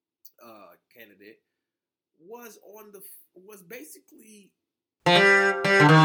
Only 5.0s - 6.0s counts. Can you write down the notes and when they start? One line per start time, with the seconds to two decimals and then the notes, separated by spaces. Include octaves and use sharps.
5.06 F3
5.15 G3
5.64 G3
5.80 D3
5.89 D#3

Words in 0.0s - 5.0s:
uh, candidate, was on the was basically